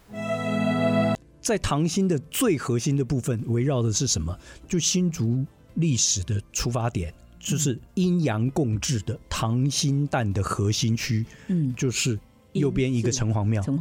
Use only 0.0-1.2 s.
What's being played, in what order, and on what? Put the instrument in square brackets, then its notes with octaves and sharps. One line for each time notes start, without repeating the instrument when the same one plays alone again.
[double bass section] A2 E3 G#3 B3 [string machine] E5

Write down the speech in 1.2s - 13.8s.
在唐兴的最核心的部分，围绕的是什么？就新竹历史的出发点，就是阴阳共治的唐兴淡的核心区。嗯，就是右边一个城隍庙，